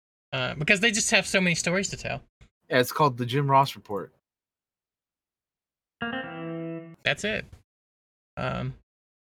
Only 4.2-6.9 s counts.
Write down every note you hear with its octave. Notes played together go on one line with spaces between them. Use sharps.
A#3
C4
E3